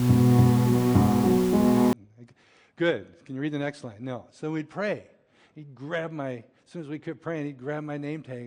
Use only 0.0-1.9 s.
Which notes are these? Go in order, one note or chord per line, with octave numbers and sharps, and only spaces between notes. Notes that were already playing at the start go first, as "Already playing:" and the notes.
Already playing: B2
G#2
G#2
F#3
G#2
F#3
B2 G#3